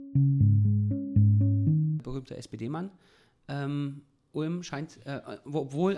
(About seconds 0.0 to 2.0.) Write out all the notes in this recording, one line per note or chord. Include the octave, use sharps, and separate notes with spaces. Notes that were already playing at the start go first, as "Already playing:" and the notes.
Already playing: C#4
C#3
G#2
G#3
C#4
G#2
C#4
D#3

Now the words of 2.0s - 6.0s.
berühmter SPD-Mann. Ähm, Ulm scheint, äh, wo- obwohl